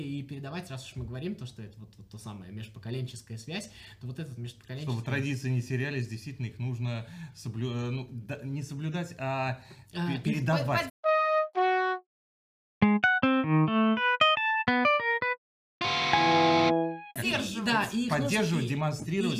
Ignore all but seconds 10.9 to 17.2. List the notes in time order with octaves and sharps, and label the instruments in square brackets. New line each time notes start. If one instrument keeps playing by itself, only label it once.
[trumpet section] D#5
F#4
[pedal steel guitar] G#3
F#5
C4
D#3
A3
B4
D#5
A5
B3
D5
A#4
B4
[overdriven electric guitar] B3 F4
[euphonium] E3 [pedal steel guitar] G#5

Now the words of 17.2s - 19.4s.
поддерживать. Да, и их Поддерживать, нужно- демонстрировать,